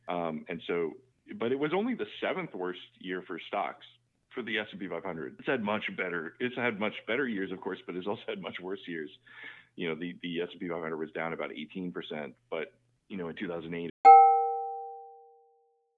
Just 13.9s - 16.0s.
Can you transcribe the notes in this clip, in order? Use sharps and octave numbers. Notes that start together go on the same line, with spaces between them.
A#4 G5